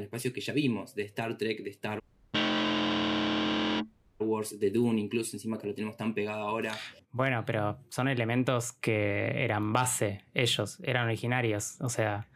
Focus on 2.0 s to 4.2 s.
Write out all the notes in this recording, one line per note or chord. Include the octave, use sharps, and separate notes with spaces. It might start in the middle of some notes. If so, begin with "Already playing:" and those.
A3 D#4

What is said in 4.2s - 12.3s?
Wars, de Dune, incluso encima que lo tenemos tan pegado ahora. Bueno, pero son elementos que eran base, ellos, eran originarios. O sea,